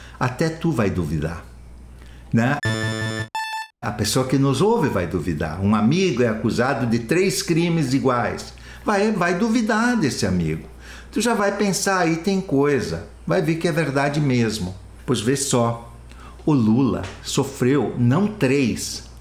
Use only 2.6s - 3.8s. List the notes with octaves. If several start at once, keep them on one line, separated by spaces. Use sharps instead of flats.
A2 A6
A5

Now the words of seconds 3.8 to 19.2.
A pessoa que nos ouve vai duvidar. Um amigo é acusado de três crimes iguais. Vai, vai duvidar desse amigo. Tu já vai pensar aí tem coisa. Vai ver que é verdade mesmo. Pois vê só. O Lula sofreu não três,